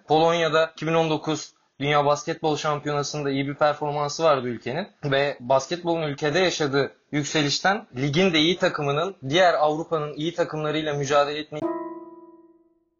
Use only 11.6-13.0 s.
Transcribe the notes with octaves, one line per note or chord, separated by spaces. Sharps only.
E4 F4 D#5